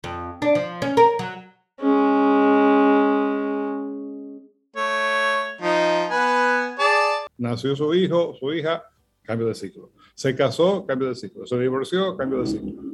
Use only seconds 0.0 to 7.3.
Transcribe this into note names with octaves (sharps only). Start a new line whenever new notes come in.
F2
D4
F3
C#4
A#4
F#3
G#3 C#4
A3 C#5
F3 D#4
B3 B4 G#5
G#4 D5 A5